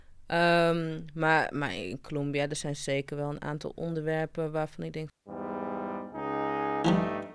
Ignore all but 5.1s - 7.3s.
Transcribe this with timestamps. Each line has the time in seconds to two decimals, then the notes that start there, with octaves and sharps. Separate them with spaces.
5.27 E2 G#2 G3
6.13 C#2 D#4 G#4
6.85 G2 E3 F3 G3 A3 D#4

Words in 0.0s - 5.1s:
Ehm, maar, maar in Colombia, er zijn zeker wel een aantal onderwerpen waarvan ik denk